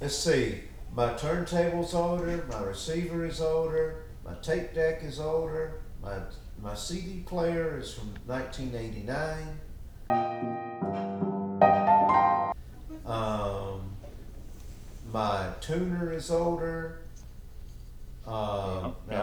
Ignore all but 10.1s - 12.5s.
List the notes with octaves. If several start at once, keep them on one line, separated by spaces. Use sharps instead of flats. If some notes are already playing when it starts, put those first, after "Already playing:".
Already playing: A#2 D#5 G5
A#2
G2
G2
G2 D#5 G5
F5 A5
D4
C6
G5 A#5